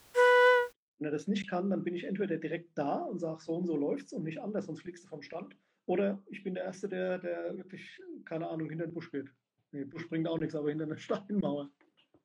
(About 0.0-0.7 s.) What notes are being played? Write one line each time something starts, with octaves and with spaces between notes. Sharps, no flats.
B4